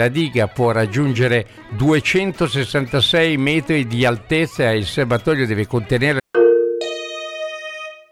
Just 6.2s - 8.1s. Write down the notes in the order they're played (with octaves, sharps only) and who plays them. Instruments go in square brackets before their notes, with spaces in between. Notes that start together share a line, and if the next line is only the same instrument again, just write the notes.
[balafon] F4 A4 A#4
[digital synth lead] D#5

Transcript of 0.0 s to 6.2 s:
la diga può raggiungere 260 66 metri di altezza e il serbatoio deve contenere